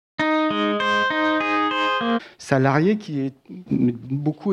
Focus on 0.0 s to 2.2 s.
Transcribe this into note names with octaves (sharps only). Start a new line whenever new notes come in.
D#4
G#3
C5
D#4
G#4
C5
A#3